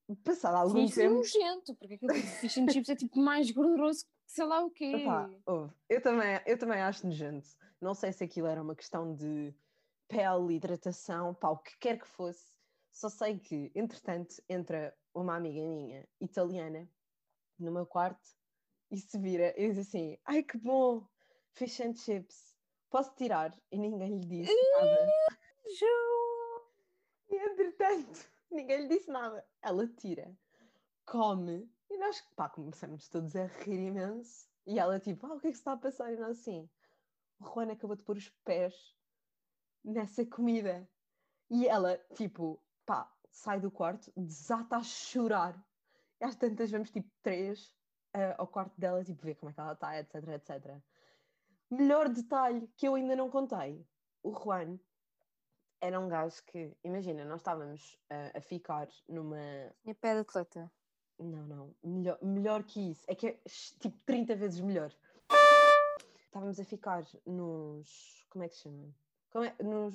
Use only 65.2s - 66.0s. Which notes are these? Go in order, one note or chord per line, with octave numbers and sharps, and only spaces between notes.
D5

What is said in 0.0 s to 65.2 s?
passado algum sinistro tempo. Sinistro nojento, porque aquele fish and chips é tipo mais gorduroso que sei lá o quê. Epá, eu, também, eu também acho nojento. Não sei se aquilo era uma questão de pele, hidratação, pá, o que quer que fosse. Só sei que, entretanto, entra uma amiga minha italiana no meu quarto e se vira e diz assim: Ai que bom, fish and chips, posso tirar? E ninguém lhe disse nada. e entretanto, ninguém lhe disse nada. Ela tira, come e nós pá, começamos todos a rir imenso. E ela tipo: ah, O que é que se está a passar? E nós assim: O Juan acabou de pôr os pés nessa comida. E ela, tipo, pá, sai do quarto, desata a chorar e às tantas vamos tipo três uh, ao quarto dela, tipo, ver como é que ela está, etc, etc. Melhor detalhe que eu ainda não contei: o Juan era um gajo que, imagina, nós estávamos uh, a ficar numa. Tinha pé de atleta. Não, não, melhor, melhor que isso. É que é tipo 30 vezes melhor.